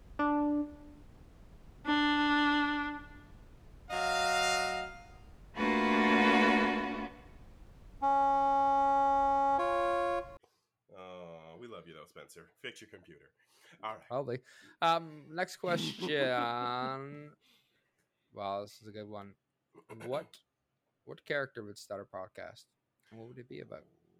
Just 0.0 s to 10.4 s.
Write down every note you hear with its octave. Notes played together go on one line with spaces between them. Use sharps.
D4
D4
F#3 D#5 F5
A3 A#3 D4 F4 F#4 B4
C#4
F4 C#5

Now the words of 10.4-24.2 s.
Oh, we love you though, Spencer. Fix your computer. All right. Probably. Um, next question. wow, this is a good one. What what character would start a podcast? And what would it be about?